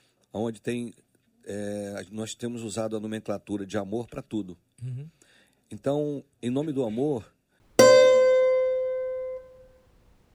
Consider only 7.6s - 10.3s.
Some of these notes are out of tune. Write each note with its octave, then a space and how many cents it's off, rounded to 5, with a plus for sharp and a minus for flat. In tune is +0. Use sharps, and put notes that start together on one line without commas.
C5 -25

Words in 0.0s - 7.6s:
onde tem é, nós temos usado a nomenclatura de amor para tudo. Uhum. Então, em nome do amor,